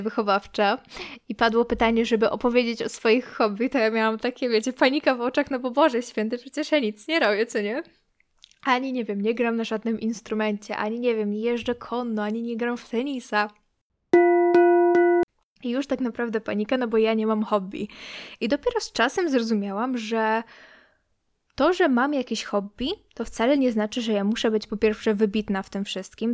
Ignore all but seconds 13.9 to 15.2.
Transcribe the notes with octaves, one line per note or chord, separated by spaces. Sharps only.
F4
F4
F4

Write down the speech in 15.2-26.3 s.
I już tak naprawdę panika, no bo ja nie mam hobby. I dopiero z czasem zrozumiałam, że to, że mam jakieś hobby, to wcale nie znaczy, że ja muszę być po pierwsze wybitna w tym wszystkim,